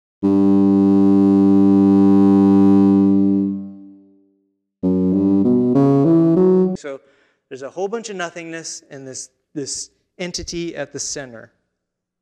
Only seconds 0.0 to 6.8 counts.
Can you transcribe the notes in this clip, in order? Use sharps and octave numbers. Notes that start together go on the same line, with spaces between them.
G2
F#2
G2
B2
C#3
E3
F#3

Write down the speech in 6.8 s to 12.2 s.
So, there's a whole bunch of nothingness and this, this entity at the center.